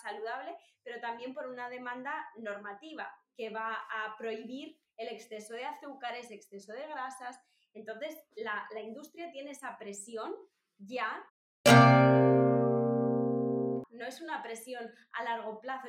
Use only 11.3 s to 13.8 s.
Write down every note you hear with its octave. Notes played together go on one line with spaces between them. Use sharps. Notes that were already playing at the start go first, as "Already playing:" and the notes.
C3 G3 A#3 D5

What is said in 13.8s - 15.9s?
no es una presión a largo plazo,